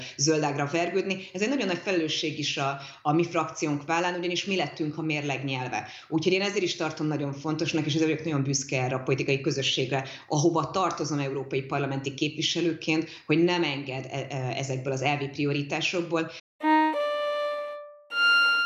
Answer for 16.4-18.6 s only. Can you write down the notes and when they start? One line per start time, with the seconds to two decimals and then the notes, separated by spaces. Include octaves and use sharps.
16.63 D#4
16.98 D5
18.14 F6